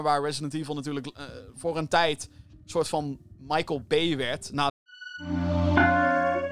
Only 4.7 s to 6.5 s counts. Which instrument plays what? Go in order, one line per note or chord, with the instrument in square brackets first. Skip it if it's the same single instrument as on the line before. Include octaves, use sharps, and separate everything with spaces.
[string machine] F#6
F2 D4
[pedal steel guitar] F4 F5 F#6 [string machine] C#5